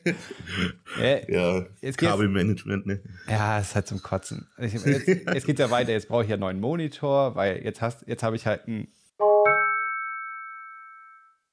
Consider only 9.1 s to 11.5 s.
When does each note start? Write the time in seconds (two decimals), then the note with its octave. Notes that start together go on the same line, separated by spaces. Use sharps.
9.19 G#4 D#5 G#5 C6 C#6
9.45 E6 G6 C#7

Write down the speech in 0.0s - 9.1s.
äh, ja, Kabelmanagement, ne? Ja, ist halt zum Kotzen. Ich, jetzt, jetzt geht ja weiter, jetzt brauche ich ja einen neuen Monitor, weil jetzt hast, jetzt habe ich halt einen